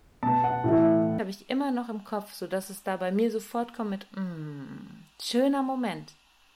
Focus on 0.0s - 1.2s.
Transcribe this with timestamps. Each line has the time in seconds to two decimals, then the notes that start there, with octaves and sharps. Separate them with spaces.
0.23 B2 B3 A5
0.44 F#5
0.64 A2 E3 A3